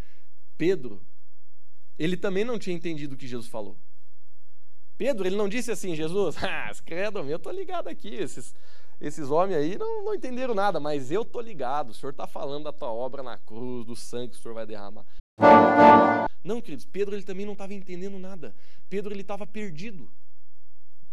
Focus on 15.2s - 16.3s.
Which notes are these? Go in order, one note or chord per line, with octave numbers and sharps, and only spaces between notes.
A2 F#3 A#3 D4
A2 F#3 A#3 D4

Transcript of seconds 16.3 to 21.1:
Não, queridos, Pedro ele também não estava entendendo nada. Pedro ele estava perdido.